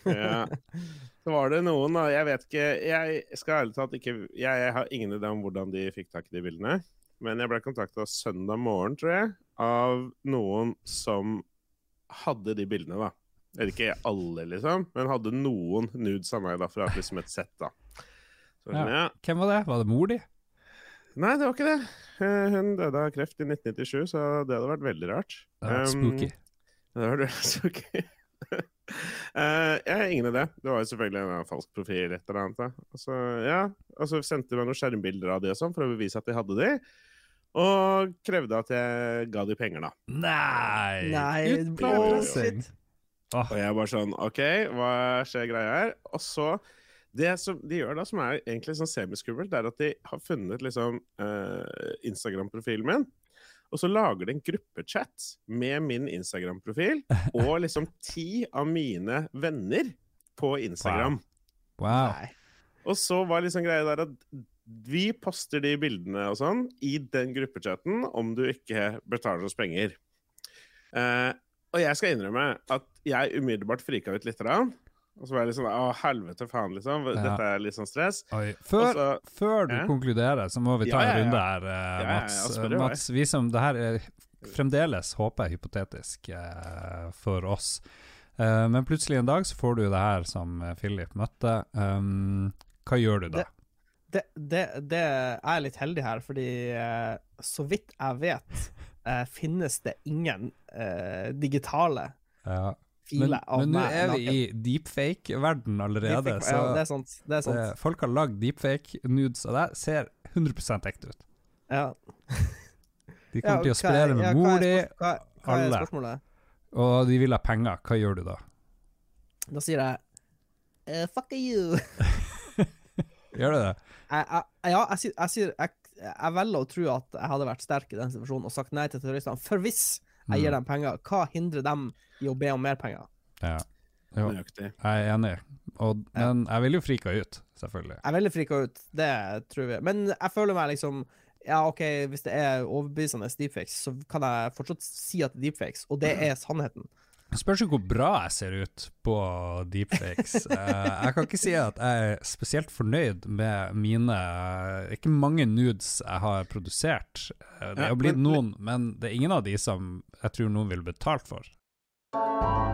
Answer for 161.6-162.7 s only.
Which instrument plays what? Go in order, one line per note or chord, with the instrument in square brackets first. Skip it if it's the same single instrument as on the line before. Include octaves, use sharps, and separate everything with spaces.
[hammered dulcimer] C#3 A3
E5
[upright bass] G#1 [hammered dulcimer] G5 A#5 B5
[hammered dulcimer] A2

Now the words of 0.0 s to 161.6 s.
ja. Så var det noen, da. Jeg vet ikke Jeg skal ærlig talt ikke Jeg har ingen idé om hvordan de fikk tak i de bildene. Men jeg ble kontakta søndag morgen, tror jeg, av noen som hadde de bildene, da. Eller ikke alle, liksom, men hadde noen nudes av meg da, fra liksom et sett, da. Så, Ja. ja. Hvem var det? Var det mor di? Nei, det var ikke det. Eh, Hun døde av kreft i 1997, så det hadde vært veldig rart. Det var Um, spooky. det var det spooky. Eh, jeg har ingen idé. Det var jo selvfølgelig en falsk profil. et eller annet da. Og så, ja, og så sendte de meg noen skjermbilder av de og sånn, for å bevise at de hadde de. Og krevde at jeg ga de penger, da. Nei! Nei, Utpressing. Bullshit. Og jeg bare sånn OK, hva skjer greia her? Og så Det som de gjør da, som er egentlig sånn semiskummelt, det er at de har funnet liksom eh, Instagram-profilen min. Og så lager de en gruppechat med min Instagram-profil og liksom ti av mine venner på Instagram. Wow. wow. Og så var liksom greia der at vi poster de bildene og sånn i den gruppechatten om du ikke betaler oss penger. Eh, og jeg skal innrømme at jeg umiddelbart frika ut litt. Grann. Og så var jeg sånn Å, helvete faen, liksom. Ja. Dette er litt sånn stress. Oi. Før, så- før du Ja. konkluderer, så må vi ta Ja, ja, en runde her, eh, Ja, ja, ja, Mats. meg. Mats, vi som det her er fremdeles, håper jeg, hypotetisk eh, for oss. Eh, men plutselig en dag så får du det her som eh, Philip møtte. Um, hva gjør du da? Det, det, det er litt heldig her, fordi eh, så vidt jeg vet, eh, finnes det ingen eh, digitale Ja. Filer av men nå er vi naken. i deepfake-verden allerede, Deepfake, så ja, det er sant. Det er sant. det, folk har lagd deepfake-nudes av deg, ser 100 ekte ut. Ja. De kommer Ja, til å spre det med ja, mor di, alle. og de vil ha penger. Hva gjør du da? Da sier jeg uh, Fuck you. Gjør du det? jeg, jeg, ja, jeg, sier- jeg, jeg, velger å tro at jeg hadde vært sterk i den situasjonen og sagt nei til terroristene. For hvis jeg gir dem penger, hva hindrer dem i å be om mer penger? Ja. Jo, jeg er enig, og, men jeg ville jo frika ut, selvfølgelig. Jeg ville frika ut, det tror vi. Men jeg føler meg liksom Ja, OK, hvis det er overbevisende deepfakes, så kan jeg fortsatt si at det er deepfakes, og det er sannheten. Spørs jo hvor bra jeg ser ut på deepfakes. Eh, jeg kan ikke si at jeg er spesielt fornøyd med mine Ikke mange nudes jeg har produsert. Eh, Det er jo blitt noen, men det er ingen av de som jeg tror noen ville betalt for.